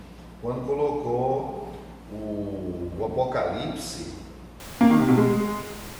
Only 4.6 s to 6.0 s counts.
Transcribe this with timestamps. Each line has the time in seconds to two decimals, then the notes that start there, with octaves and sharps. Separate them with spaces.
4.81 A#3
4.90 D#3
4.99 C3
5.08 B2
5.18 G#3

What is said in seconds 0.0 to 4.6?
Quando colocou o, o Apocalipse